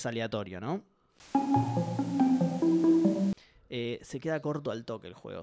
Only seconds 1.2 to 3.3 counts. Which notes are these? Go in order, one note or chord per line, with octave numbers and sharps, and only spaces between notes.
C#4 G#5
A#2 G#5
F3
C#4
C4 G5
F3
E4
E4
G3